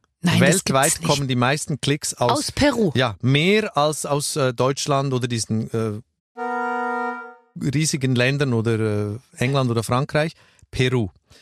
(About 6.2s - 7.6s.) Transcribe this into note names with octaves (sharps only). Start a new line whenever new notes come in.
B3 A#4